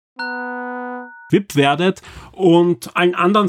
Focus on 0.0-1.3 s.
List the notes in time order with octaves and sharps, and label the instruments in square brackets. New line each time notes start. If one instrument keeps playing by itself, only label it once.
[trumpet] B3 [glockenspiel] A#5 F#6